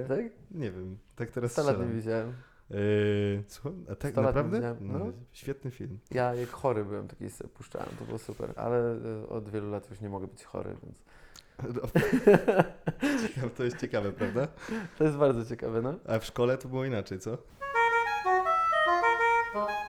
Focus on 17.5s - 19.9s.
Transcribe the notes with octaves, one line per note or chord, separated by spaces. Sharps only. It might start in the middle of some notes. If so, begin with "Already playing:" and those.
C#5
A#4
A#4
G#5
F#4
E5
D#5
F4
A#4
A#4
G#3
G#5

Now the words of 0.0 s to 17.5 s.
Tak? Nie wiem, tak teraz 100 lat nie strzelam. widziałem. Yy, słucham? A tak 100 lat nie naprawdę? widziałem, No, no. Świetny film. Ja jak chory byłem, taki sobie puszczałem, to było super, ale y, od wielu lat już nie mogę być chory, więc Ciekawe, to jest ciekawe, prawda? to jest bardzo ciekawe, no. A w szkole to było inaczej, co?